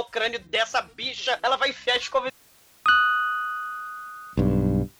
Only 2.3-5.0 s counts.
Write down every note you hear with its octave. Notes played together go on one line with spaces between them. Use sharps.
D#6 F#6
B1 G2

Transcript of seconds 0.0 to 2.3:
o crânio dessa bicha. Ela vai enfiar a escova